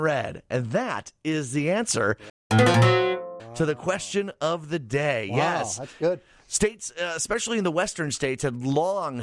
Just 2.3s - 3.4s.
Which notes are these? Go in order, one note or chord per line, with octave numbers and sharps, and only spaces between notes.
A2
B3
F3
A#2
F#3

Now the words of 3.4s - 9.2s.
to the question of the day. yes, that's good. States, uh, especially in the western states, had long